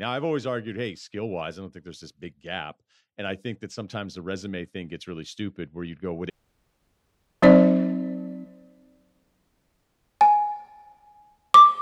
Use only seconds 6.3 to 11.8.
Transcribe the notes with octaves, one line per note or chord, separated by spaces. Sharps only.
F#3 C4 D#4 C5 D5
G#5
D6